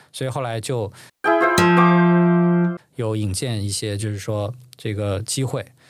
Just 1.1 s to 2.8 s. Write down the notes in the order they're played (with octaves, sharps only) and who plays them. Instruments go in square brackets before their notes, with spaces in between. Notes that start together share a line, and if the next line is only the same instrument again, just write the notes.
[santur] E4 G#4 G5
F4 C5 E5
[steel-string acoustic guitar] F3
[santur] C5 G5 D6